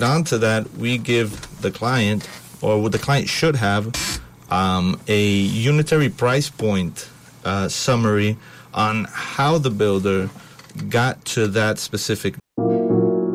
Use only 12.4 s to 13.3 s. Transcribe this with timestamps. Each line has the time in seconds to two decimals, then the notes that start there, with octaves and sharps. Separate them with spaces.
12.57 A#2 F#3 A#3 E4
12.89 A#2 F#3 A#3 E4